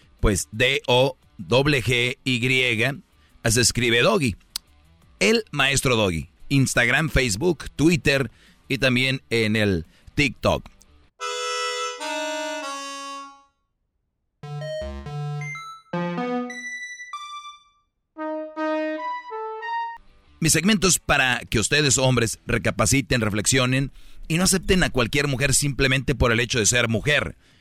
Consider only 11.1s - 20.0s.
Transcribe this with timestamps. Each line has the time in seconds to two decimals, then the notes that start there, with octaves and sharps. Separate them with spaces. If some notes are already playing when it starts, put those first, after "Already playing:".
11.21 G#4 B4 E5
12.00 D4 D#4
12.62 C#4
14.43 D3
14.61 D#5
14.81 C#2
15.06 D3
15.41 C7
15.55 E6
15.93 F3
16.17 B3
16.50 B6
17.13 D6
18.18 D#4
18.56 D#4
18.98 B5
19.31 A4
19.62 A#5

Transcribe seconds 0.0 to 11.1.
pues D-O-G-G-Y. Se escribe Doggy. El maestro Doggy. Instagram, Facebook, Twitter y también en el TikTok.